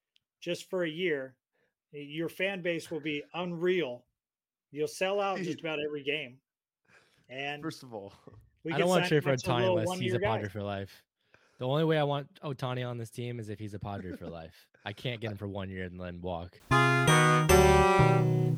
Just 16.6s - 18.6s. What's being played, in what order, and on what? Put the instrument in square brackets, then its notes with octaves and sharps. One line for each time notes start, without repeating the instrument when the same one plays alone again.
[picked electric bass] C3 [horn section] F4 G#4
[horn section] B2 B3 [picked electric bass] D#3 [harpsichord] A#4
[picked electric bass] D2 [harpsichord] F#3 A5 [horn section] G3
[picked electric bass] B2 D#3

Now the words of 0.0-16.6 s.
just for a year. Your fan base will be unreal. You'll sell out just about every game. And first of all, I don't want to trade for Ohtani unless he's a Padre for life. The only way I want Ohtani on this team is if he's a Padre for life. I can't get him for one year and then walk.